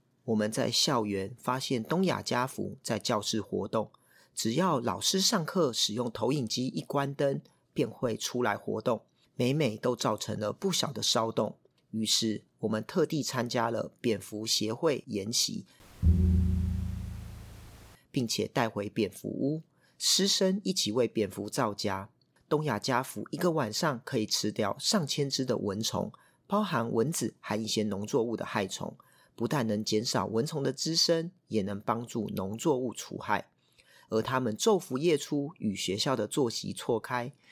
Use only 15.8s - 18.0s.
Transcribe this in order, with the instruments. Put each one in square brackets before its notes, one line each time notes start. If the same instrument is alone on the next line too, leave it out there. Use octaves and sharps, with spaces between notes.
[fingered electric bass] A1 E2 F#3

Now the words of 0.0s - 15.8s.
我们在校园发现东亚家蝠在教室活动，只要老师上课使用投影机一关灯，便会出来活动。每每都造成了不小的骚动，于是我们特地参加了蝙蝠协会研习，